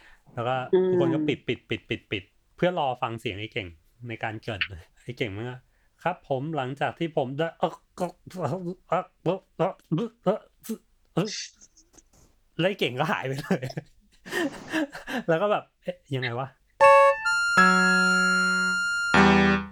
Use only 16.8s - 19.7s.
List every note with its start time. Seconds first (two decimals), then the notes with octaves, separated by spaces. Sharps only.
16.81 C#5 A5 E7
17.26 F6
17.57 F#3 E6 G#6
19.14 E2 G3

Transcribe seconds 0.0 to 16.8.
แล้วก็ทุกคนก็ปิดปิดปิดปิดปิดเพื่อรอฟังเสียงไอ้เก่งในการเกิดไอ้เก่งมั้งครับ ผมหลังจากที่ผมได้แล้วเก่งก็หายไปเลยแล้วก็แบบเอ๊ะยังไงวะ